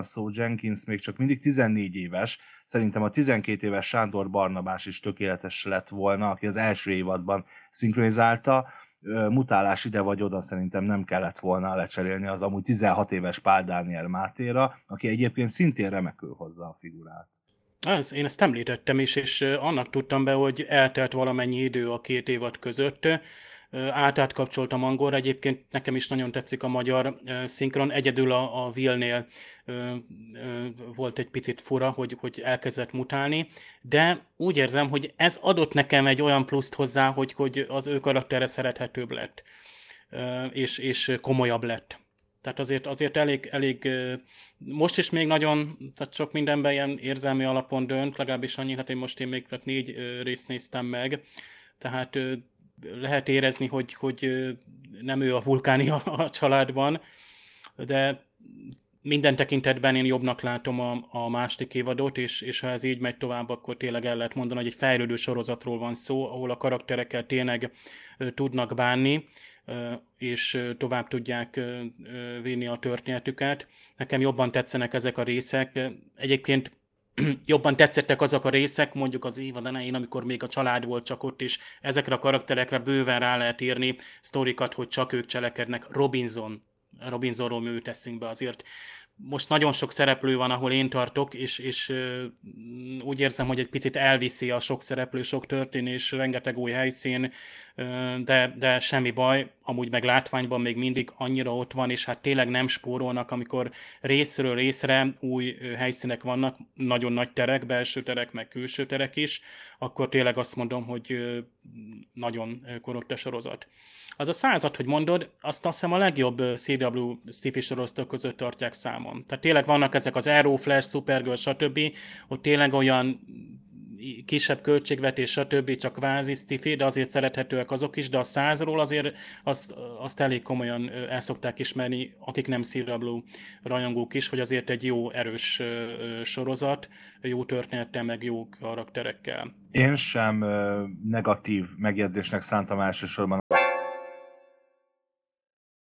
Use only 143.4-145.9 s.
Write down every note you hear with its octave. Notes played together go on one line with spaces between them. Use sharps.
C5 C#5 F5 G5 A5